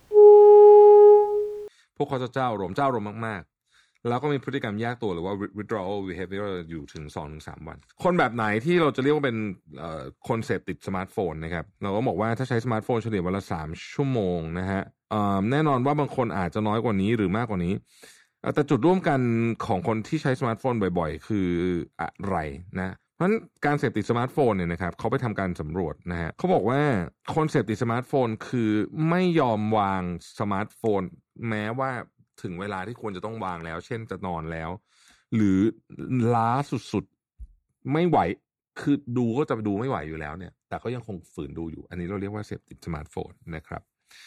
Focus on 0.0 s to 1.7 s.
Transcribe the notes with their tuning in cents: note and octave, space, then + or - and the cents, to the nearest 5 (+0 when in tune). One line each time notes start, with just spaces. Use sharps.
G#4 +0